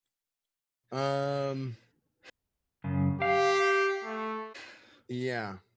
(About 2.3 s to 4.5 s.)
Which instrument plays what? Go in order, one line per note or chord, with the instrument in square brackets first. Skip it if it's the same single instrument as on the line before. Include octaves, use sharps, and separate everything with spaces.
[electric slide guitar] F#2 C#3
[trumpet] G4 [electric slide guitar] F5
[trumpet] A3